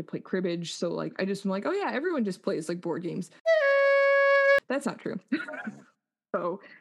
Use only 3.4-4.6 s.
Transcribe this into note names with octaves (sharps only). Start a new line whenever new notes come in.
E5
D#5
C#5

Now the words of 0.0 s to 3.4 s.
to play cribbage. So like I just am like, oh yeah, everyone just plays like board games.